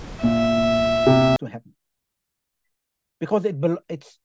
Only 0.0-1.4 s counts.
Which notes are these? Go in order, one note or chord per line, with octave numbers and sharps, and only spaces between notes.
A#2 E5
C3